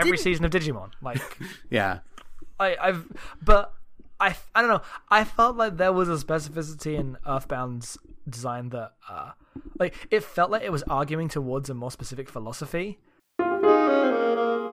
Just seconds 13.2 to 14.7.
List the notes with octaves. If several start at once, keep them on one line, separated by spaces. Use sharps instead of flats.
F4
G4
D#4 F4 G#4
C#4
C4
A#3
A#3